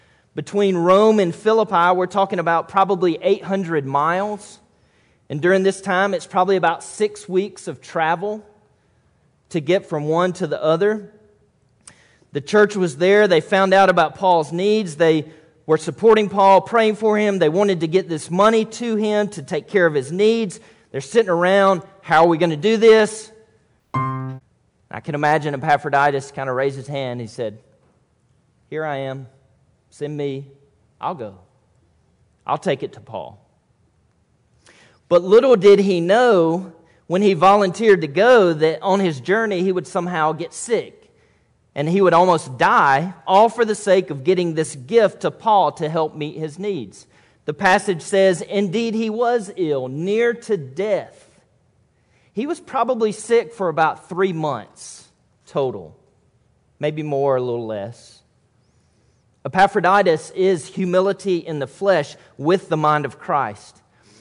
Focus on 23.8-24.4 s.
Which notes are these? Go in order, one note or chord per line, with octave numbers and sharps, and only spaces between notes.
C3 C6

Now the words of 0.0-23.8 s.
Between Rome and Philippi, we're talking about probably 800 miles. And during this time, it's probably about six weeks of travel to get from one to the other. The church was there. They found out about Paul's needs. They were supporting Paul, praying for him. They wanted to get this money to him to take care of his needs. They're sitting around. How are we going to do this?